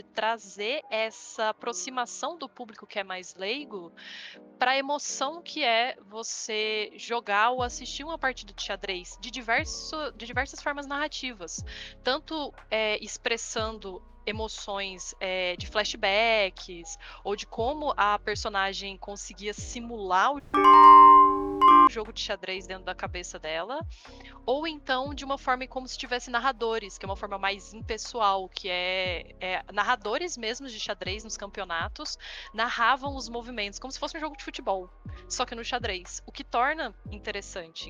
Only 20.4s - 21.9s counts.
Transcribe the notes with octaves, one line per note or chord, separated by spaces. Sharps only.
D4 G4 D6
C6
A#5
C6
C6
D4 F4 D6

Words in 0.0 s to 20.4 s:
trazer essa aproximação do público que é mais leigo para a emoção que é você jogar ou assistir uma partida de xadrez de, diverso, de diversas formas narrativas. Tanto é, expressando emoções é, de flashbacks, ou de como a personagem conseguia simular o